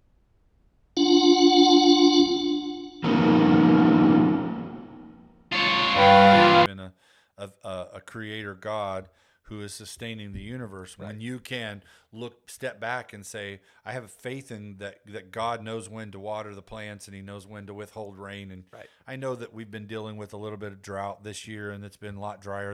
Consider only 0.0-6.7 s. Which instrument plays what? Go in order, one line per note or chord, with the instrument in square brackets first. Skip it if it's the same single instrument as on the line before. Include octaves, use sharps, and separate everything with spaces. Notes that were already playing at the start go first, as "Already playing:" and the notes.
[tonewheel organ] D4 F4 F#5
[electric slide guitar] F3 A#3 B3 C#4 D#4
[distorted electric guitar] F4 C#5
[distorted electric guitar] G2 [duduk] B4 [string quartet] F5 [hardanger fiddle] G5
[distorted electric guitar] A#2 E3 [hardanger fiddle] F4